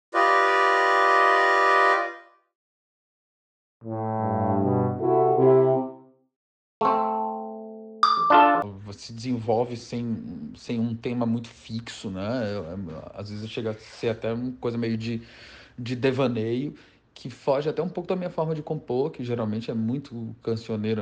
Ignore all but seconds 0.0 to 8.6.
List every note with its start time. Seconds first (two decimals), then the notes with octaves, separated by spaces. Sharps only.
0.14 F4 G4 B4 D5 D#5
3.84 A2
4.18 G2
4.62 B2
5.00 C3 E4 F#4 A4
5.36 C3 E4
6.81 A3 C4
8.03 D6
8.30 D4 F4 A4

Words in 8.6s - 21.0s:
se desenvolve sem, sem um tema muito fixo, né? Às vezes chega a ser até uma coisa meio de, de devaneio, que foge até um pouco da minha forma de compor, que geralmente é muito cancioneira